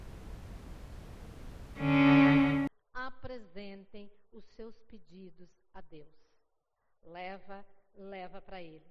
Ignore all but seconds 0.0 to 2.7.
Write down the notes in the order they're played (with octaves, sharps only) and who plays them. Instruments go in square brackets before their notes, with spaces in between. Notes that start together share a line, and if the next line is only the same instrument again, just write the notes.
[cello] D3 C#4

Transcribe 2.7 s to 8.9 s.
apresentem os seus pedidos a Deus. Leva, leva para Ele.